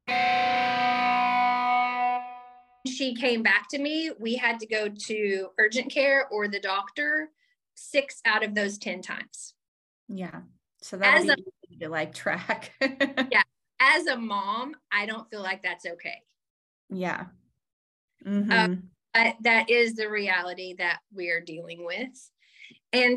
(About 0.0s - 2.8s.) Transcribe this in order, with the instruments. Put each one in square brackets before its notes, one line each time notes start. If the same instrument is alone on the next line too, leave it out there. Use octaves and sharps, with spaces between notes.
[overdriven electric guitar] B3 C5 [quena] F#5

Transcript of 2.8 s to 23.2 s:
she came back to me, we had to go to urgent care or the doctor six out of those 10 times. Yeah. So that's easy to like track. yeah. As a mom, I don't feel like that's okay. Yeah. Mm-hmm. Um, but that is the reality that we're dealing with. And